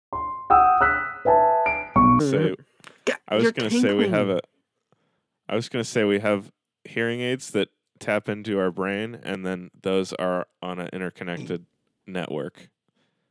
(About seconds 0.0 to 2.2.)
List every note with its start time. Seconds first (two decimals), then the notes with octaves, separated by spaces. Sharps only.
0.13 C6
0.50 F#5 G5 D#6 E6
0.81 E6 F#6 B6
1.25 B4 E5 G#5 A5
1.66 D7
1.96 B1 C#6